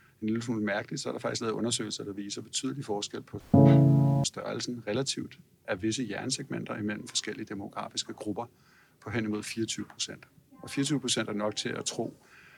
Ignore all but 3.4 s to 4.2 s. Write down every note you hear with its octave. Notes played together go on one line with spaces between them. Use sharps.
C#3 E3 A3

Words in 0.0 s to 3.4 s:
en lille smule mærkeligt, så er der faktisk lavet undersøgelser, der viser betydelig forskel på